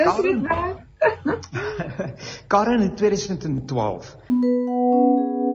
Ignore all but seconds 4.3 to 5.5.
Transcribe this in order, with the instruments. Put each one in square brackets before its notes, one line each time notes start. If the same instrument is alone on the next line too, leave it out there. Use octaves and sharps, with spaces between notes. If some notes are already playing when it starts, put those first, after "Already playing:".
Already playing: [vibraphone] B3
B4
F#5
C#4
G#4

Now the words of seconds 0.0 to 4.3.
Ja, dis net waar. Karen in 2012.